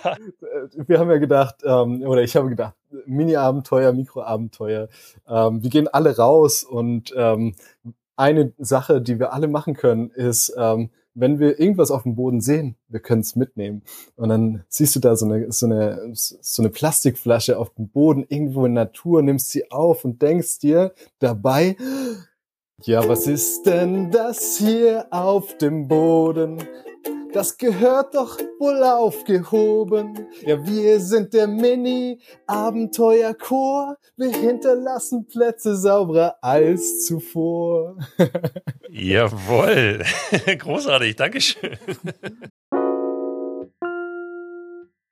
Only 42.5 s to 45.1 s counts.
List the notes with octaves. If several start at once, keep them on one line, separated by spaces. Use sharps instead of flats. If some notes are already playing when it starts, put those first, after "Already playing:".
C#4 F4 F#4 A4 B4 D#5
F4 F6